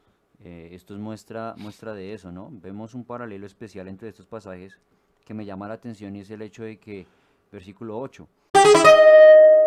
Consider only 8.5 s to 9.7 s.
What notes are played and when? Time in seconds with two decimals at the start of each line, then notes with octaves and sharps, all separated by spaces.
8.55 G4
8.65 G#4
8.75 E4
8.84 D#5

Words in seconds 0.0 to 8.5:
Eh, esto es muestra, muestra de eso, ¿no? Vemos un paralelo especial entre estos pasajes que me llama la atención y es el hecho de que, versículo 8,